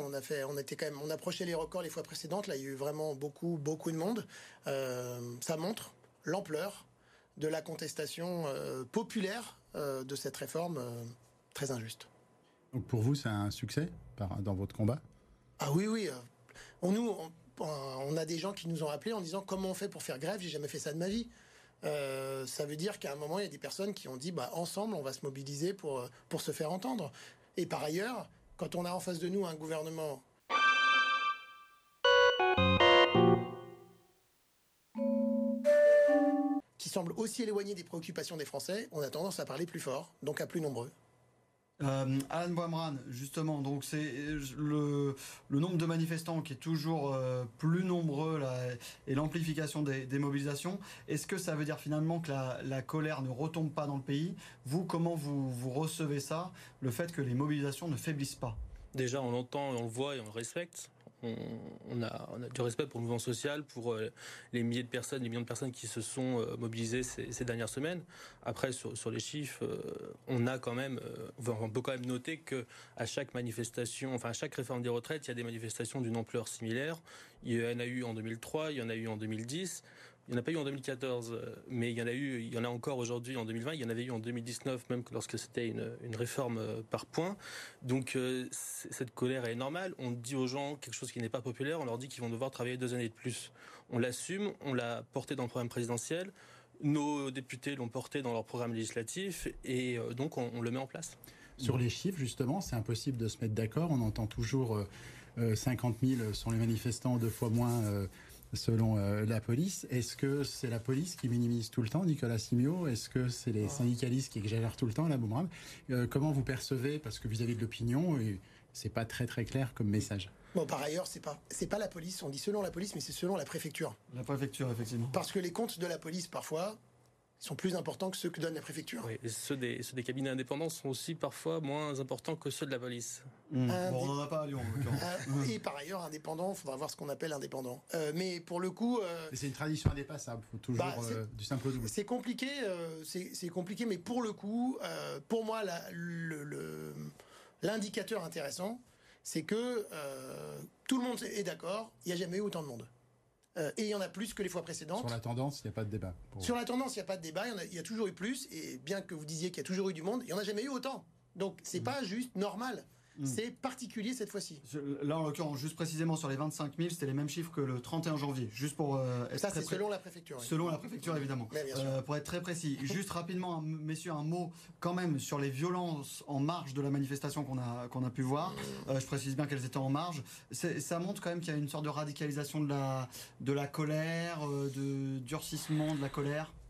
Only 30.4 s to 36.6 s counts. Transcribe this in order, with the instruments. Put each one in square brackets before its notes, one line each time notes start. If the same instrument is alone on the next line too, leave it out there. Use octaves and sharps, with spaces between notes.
[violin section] D6 E6 G6
[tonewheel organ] B4 C#5 F#6
F#4 F#5 G#5
F#2 C5 D#6
F4 B4 C#5 D#5 A#5 C6
A#2 F3 F#4 G4
[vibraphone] A3 B3 C#5
[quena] D5
[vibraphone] A#4
C#4 D4 G5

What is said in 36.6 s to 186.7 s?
qui semble aussi éloigné des préoccupations des Français, on a tendance à parler plus fort, donc à plus nombreux. Euh, Alan Boimran, justement, c'est le, nombre de manifestants qui est toujours euh, plus nombreux et l'amplification des, mobilisations. Est-ce que ça veut dire finalement que la, colère ne retombe pas dans le pays? Vous, comment vous, vous recevez ça, le fait que les mobilisations ne faiblissent pas? Déjà, on l'entend, on le voit et on le respecte on, a, du respect pour le mouvement social, pour euh, les milliers de personnes, les millions de personnes qui se sont euh, mobilisées ces, dernières semaines. Après, sur, les chiffres, euh, on a quand même, on peut quand même noter que à chaque manifestation, enfin à chaque réforme des retraites, il y a des manifestations d'une ampleur similaire. Il y en a eu en 2003, il y en a eu en 2010. Il n'y en a pas eu en 2014, euh, mais il y en a eu, il y en a encore aujourd'hui en 2020. Il y en avait eu en 2019, même lorsque c'était une, réforme euh, par points. Donc euh, cette colère est normale. On dit aux gens quelque chose qui n'est pas populaire. On leur dit qu'ils vont devoir travailler deux années de plus. On l'assume. On l'a porté dans le programme présidentiel. Nos députés l'ont porté dans leur programme législatif et donc on, le met en place. Sur les chiffres, justement, c'est impossible de se mettre d'accord. On entend toujours 50 000 sont les manifestants, deux fois moins selon euh, la police. Est-ce que c'est la police qui minimise tout le temps, Nicolas Simio? Est-ce que c'est les syndicalistes qui exagèrent tout le temps, la Boomerang? Euh, Comment vous percevez Parce que vis-à-vis de l'opinion, c'est pas très très clair comme message. Bon, par ailleurs, c'est pas c'est pas la police. On dit selon la police, mais c'est selon la préfecture. La préfecture, effectivement. Parce que les comptes de la police, parfois, sont plus importants que ceux que donne la préfecture. Oui, et ceux des, ceux des cabinets indépendants sont aussi parfois moins importants que ceux de la police. Mmh. Bon, on n'en a pas à Lyon. Euh, et par ailleurs, indépendant, il faudra voir ce qu'on appelle indépendant. Euh, mais pour le coup... Euh, c'est une tradition indépassable, il faut toujours bah, du simple au double. C'est compliqué, c'est compliqué, mais pour le coup, pour moi, l'indicateur intéressant, c'est que tout le monde est d'accord, il n'y a jamais eu autant de monde. Euh, et il y en a plus que les fois précédentes. Sur la tendance, il n'y a pas de débat. Sur la tendance, il n'y a pas de débat. Il y, a, toujours eu plus. Et bien que vous disiez qu'il y a toujours eu du monde, il n'y en a jamais eu autant. Donc c'est mmh. pas juste normal. Hmm. C'est particulier cette fois-ci. Là, en l'occurrence, juste précisément sur les 25 000, c'était les mêmes chiffres que le 31 janvier. Juste pour euh, Ça, c'est selon la préfecture. Selon la préfecture, évidemment. Euh, pour être très précis. juste rapidement, messieurs, un mot quand même sur les violences en marge de la manifestation qu'on a, qu'on a pu voir. Euh, je précise bien qu'elles étaient en marge. Ça montre quand même qu'il y a une sorte de radicalisation de la, de la colère, de durcissement de la colère